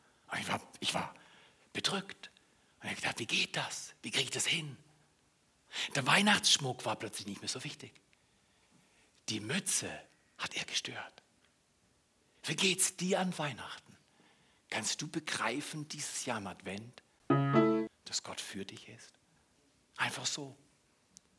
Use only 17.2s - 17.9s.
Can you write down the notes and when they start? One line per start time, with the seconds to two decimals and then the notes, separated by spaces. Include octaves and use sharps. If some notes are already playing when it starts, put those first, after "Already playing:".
17.30 C#3
17.53 A3 E4